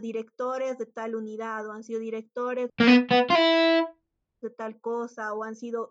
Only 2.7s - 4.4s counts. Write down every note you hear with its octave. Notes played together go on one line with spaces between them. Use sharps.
A#3
B3
B3
F4
E4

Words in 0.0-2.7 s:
directores de tal unidad o han sido directores